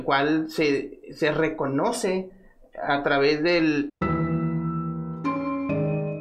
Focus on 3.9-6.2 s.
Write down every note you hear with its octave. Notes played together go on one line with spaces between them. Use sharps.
D#2 E3 B4 E6 B6
C#4 C6 D7
D#3 G#3 D5 D#7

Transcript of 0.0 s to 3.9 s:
cual se, se reconoce a través del